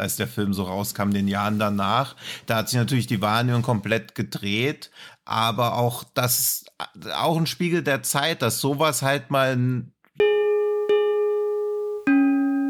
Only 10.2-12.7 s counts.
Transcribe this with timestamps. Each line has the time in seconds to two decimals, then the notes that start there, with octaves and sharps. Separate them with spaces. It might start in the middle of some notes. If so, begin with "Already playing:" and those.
Already playing: G#4
10.89 G#4
12.07 C#4